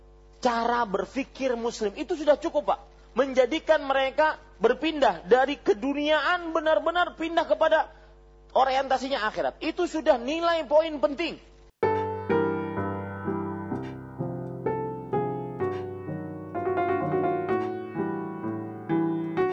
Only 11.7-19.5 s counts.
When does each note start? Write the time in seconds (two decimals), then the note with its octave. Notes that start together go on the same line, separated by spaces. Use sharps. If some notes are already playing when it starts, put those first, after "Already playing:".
11.83 G2 A4
12.29 E3 G3 A#4
12.77 G2
13.25 E3 G3
13.71 C2
14.19 C3 F3
14.65 C2 A4
15.12 C3 F3 G#4
15.60 G2 F#4
16.07 D#3 F#3
16.55 G2 F4
16.65 F#4
16.77 F4
16.89 F#4
17.01 D#3 F#3 F4
17.12 F#4
17.23 F4
17.48 A2 F#4
17.95 E3 G3
18.43 A2
18.89 E3 G3
19.37 F#4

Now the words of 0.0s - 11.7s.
cara berpikir muslim itu sudah cukup, Pak. Menjadikan mereka berpindah dari keduniaan benar-benar pindah kepada orientasinya akhirat. Itu sudah nilai poin penting.